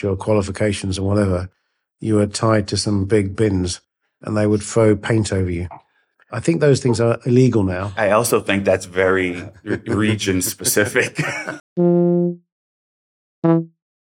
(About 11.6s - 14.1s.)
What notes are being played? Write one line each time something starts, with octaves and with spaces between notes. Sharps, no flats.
F3
E3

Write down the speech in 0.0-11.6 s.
your qualifications or whatever, you were tied to some big bins and they would throw paint over you. I think those things are illegal now. I also think that's very region specific.